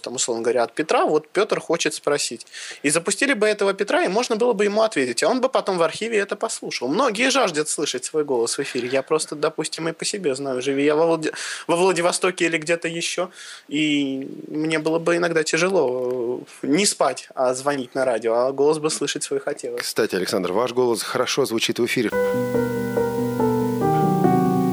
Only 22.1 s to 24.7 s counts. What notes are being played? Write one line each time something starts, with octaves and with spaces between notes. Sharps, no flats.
G3 B4
B2
B2 A#4
G3
G3 A#4
B2
B2 A4
G3
D#3 G4
F#3
C3 F#4
C3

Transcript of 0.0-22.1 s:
там, условно говоря, от Петра, вот Петр хочет спросить. И запустили бы этого Петра, и можно было бы ему ответить, а он бы потом в архиве это послушал. Многие жаждут слышать свой голос в эфире. Я просто, допустим, и по себе знаю, живи я во, Влади... во Владивостоке или где-то еще, и мне было бы иногда тяжело не спать, а звонить на радио, а голос бы слышать свой хотелось. Кстати, Александр, ваш голос хорошо звучит в эфире.